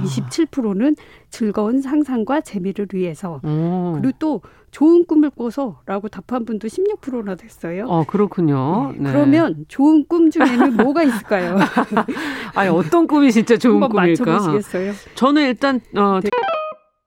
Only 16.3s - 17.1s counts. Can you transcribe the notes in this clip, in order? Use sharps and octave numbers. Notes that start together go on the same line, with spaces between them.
B4
A#4
G5
E5
D#5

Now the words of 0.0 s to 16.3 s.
27%는 즐거운 상상과 재미를 위해서 오. 그리고 또 좋은 꿈을 꿔서라고 답한 분도 16%나 됐어요. 어 그렇군요. 네. 네. 그러면 좋은 꿈 중에는 뭐가 있을까요? 아니 어떤 꿈이 진짜 좋은 꿈일까? 맞춰보시겠어요? 저는 일단 어, 네.